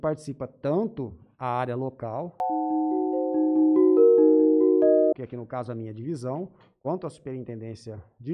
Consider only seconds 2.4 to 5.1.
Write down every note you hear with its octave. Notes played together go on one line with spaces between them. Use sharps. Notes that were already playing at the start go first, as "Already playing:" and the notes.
Already playing: C5 F#5 A5
D#4
D#4
F#4
C5
D#4
D#4
F#4
A#4
D#4
D#4
F#4
A#4 D#5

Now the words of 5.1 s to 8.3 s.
que aqui no caso a minha divisão, quanto a superintendência de